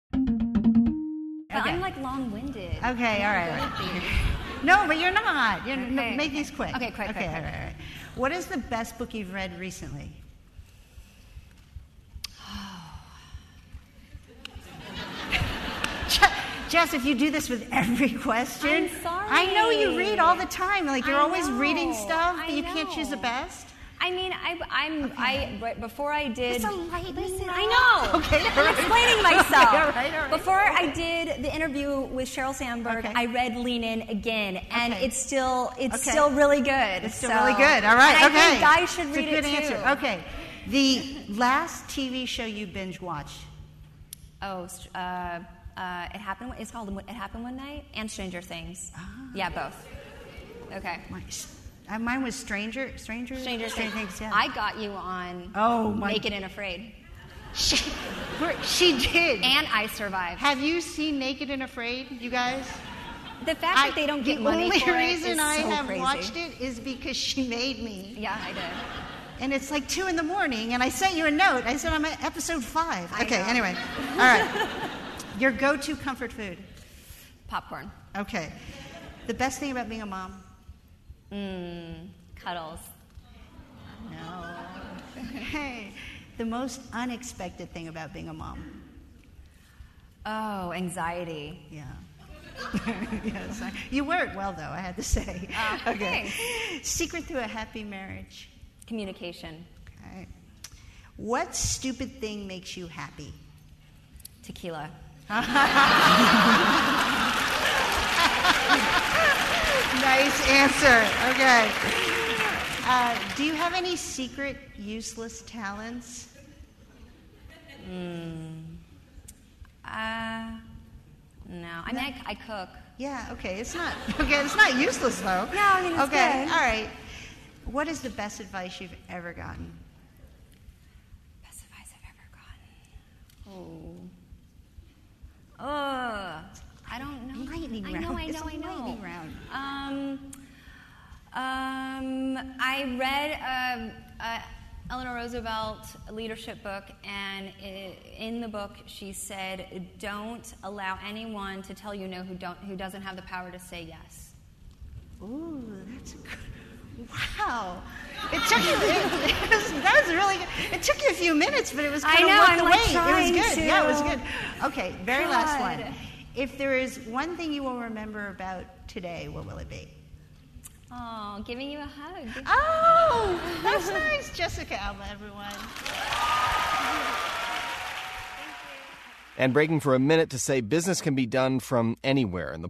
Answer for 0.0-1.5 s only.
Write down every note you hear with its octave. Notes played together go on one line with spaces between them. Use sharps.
C4
A#3
A#3
G3
A#3
A#3
D#4